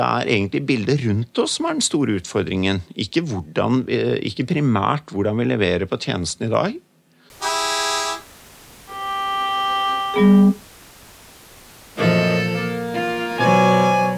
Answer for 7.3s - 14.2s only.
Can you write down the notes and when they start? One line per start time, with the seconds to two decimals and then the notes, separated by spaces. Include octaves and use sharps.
7.42 E4 G4 G#4
8.92 G4
10.14 G3 B3 G#4
11.97 F#2 A#2 F3 A4 D#5
12.55 A#3
12.94 F4
13.38 B2 F#3 C5 D5 G#5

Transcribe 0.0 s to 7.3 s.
er egentlig bildet rundt oss som er den store utfordringen. Ikke, hvordan, ikke primært hvordan vi leverer på tjenesten i dag,